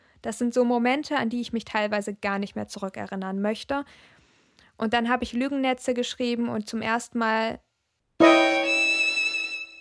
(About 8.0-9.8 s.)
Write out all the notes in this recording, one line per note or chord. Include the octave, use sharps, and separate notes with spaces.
E4 C#5 D#5 G5
E6